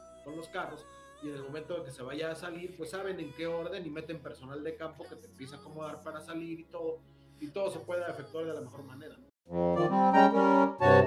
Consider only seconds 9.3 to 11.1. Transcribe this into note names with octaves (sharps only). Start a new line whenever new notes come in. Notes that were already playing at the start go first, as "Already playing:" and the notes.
F2
D#3 F3 D5
G3 C4
G3 G#3 C#4 G5 A#5
G3 C#4 A#4
G2 C3 F#4 C#5 A5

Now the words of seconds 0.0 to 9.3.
con los carros y en el momento de que se vaya a salir, pues saben en qué orden y meten personal de campo que te empieza a acomodar para salir y todo, y todo se puede efectuar de la mejor manera.